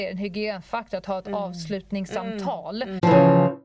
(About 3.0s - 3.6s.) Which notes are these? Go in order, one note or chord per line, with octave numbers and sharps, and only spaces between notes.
C#3 E3 F3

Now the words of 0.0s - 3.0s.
är det en hygienfaktor att ha Mm. ett avslutningssamtal